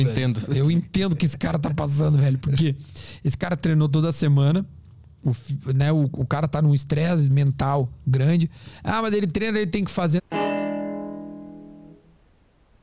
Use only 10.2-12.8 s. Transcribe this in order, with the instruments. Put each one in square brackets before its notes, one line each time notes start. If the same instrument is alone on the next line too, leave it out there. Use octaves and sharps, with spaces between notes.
[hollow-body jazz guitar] E3 G#3 D4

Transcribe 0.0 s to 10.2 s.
Eu velho. entendo. Eu entendo que esse cara tá passando, velho. Porque esse cara treinou toda semana. O, né, o, o cara tá num estresse mental grande. Ah, mas ele treina, ele tem que fazer.